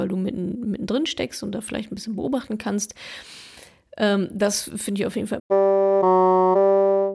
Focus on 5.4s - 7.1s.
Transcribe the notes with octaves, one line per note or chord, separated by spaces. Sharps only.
G3
F#3
G3